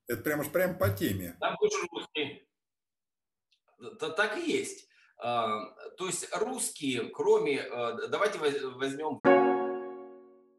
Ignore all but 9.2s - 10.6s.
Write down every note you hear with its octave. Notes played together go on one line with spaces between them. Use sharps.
A#3 C#4 F#4 C#5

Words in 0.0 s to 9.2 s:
Это прямо прям по теме. Там будешь русский. Так и есть. То есть русские, кроме, давайте возьмем